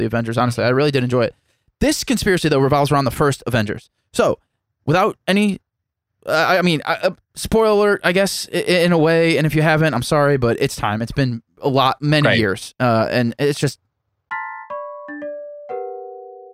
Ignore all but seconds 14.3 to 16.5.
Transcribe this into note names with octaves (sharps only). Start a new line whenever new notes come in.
A5 A#5 C6 F6 A6 B6
D5 B5 C#6
D4 A6
D5
G4 A#4 B4 F#5